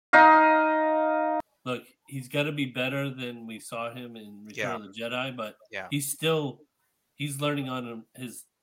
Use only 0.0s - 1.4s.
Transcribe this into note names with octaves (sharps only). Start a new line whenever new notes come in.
D#4 D#5 F5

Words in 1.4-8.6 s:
look, he's got to be better than we saw him in Return Yeah. of the Jedi, but Yeah. he's still he's learning on his